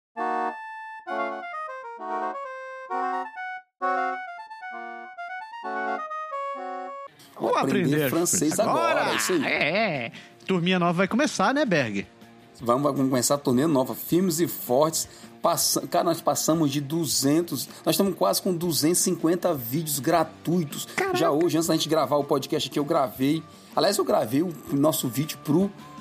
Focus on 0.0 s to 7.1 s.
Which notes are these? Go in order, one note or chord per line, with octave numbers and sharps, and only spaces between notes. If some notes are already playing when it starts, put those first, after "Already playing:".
A#3 D#4 F#4 A5
A3 C#4 F4 F#5
F5
F#5
F5
D#5
C5
A#4
A3 D#4 F#4
A#4
C5
C#5
C5
C4 F#4 A#4
C5
A#5
A5
F#5
C4 F#4 C#5
F5
F#5
F5
A5
A5
F#5
A#3 F4
F5
F#5
A5
A#5
A3 C#4 F#4 A5
F#5
F5
D#5
D#5
C#5
C4 F#4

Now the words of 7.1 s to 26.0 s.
o aprender, aprender francês agora. agora. Isso aí. É, é. Turminha nova vai começar, né, Berg? Vamos, vamos começar a turnê nova, firmes e fortes. Passa, cara, nós passamos de 200, nós estamos quase com 250 vídeos gratuitos. Caraca. Já hoje, antes da gente gravar o podcast aqui, eu gravei Aliás, eu gravei o nosso vídeo pro,